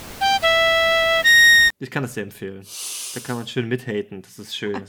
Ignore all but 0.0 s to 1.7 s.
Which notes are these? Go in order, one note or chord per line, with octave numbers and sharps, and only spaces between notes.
G5
E5
A#6